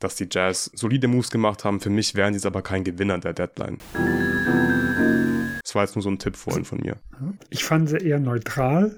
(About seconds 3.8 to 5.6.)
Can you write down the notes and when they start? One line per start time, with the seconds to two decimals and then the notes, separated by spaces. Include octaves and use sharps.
3.94 F2 C3 E3 G3 B3 G#6
4.07 A6
4.20 G#6
4.33 G#6
4.45 F2 C3 E3 G3 B3 G6
4.57 G#6
4.70 G6
4.96 F#2 C#3 F3 A#3 D#4